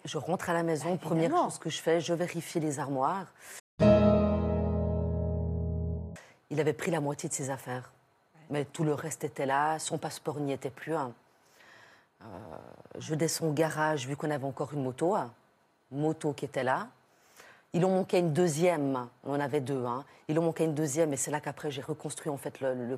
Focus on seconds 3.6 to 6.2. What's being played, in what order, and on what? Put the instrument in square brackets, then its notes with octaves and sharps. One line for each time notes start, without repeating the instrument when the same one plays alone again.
[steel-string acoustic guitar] E2 A#2 G#3 A#4 D#5 E5